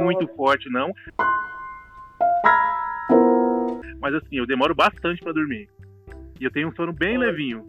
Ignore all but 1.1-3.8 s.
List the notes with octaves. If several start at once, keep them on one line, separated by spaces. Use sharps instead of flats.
C6 F#6
F5
A#5 B5 E6 F6 G#6 A#6
B3 E4 F4 A#4 C5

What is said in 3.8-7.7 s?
mas assim, eu demoro bastante para dormir. E eu tenho um sono bem levinho.